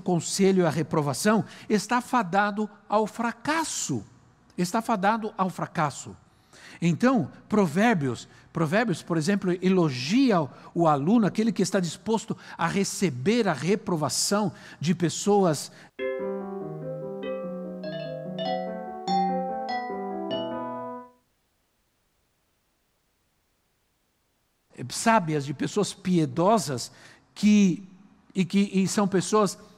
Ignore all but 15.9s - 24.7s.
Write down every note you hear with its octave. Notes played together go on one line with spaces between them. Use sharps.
C4 G4
G3
F#4
D#3
C4
G3
C4 A4
F#3
D#4
D#3 D#5
E5
D#5
C4
F#3
E5
C4 F#5
A3
F#4
F#3 G5
C4
A3
B3 F#5
G3
E4
B2 E5
B3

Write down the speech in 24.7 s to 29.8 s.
sábias, de pessoas piedosas, que, e que e são pessoas